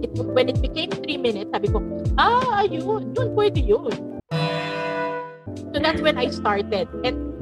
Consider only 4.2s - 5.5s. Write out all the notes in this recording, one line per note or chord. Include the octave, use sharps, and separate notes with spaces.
G2 D#3 E3 B4